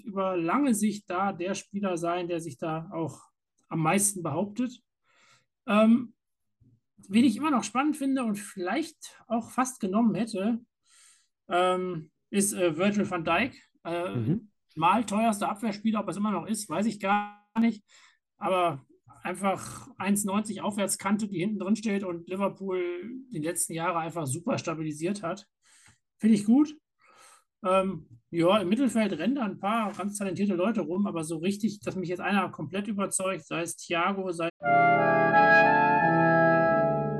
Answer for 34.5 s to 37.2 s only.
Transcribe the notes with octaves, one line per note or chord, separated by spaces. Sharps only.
E2 C3 G#3 D4 D5 F5
E5 G#5
F2 D3 A3 E5 G#5
F5 A5
E2 C3 E3 G#3 E5 G#5
D2 D3 G#3